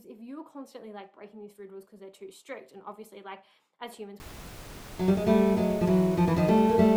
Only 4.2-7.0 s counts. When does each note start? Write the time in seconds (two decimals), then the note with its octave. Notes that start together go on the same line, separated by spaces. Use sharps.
4.99 F#3
5.08 G3
5.17 G#3
5.26 G3 A3
5.57 F#3 G#3
5.81 F3
5.87 E3 F#3
6.17 F3
6.28 E3
6.36 D#3 F3
6.48 G3 A3
6.69 A#3
6.78 G3 A3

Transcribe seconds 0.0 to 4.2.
if you're constantly like breaking these food rules because they're too strict and obviously like as humans